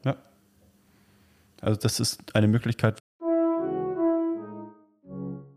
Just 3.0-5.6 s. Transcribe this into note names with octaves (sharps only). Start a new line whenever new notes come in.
E4
D#2 C#3 E3 G#3 C#4 F#4
E4
A2 G#3 D#4
C#2 C#3 F#3 C#4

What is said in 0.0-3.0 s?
Ja. Also das ist eine Möglichkeit,